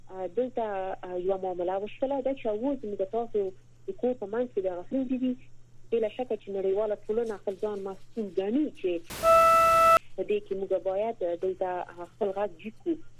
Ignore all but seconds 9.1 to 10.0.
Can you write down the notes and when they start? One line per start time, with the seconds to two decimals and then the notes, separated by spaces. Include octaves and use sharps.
9.24 E5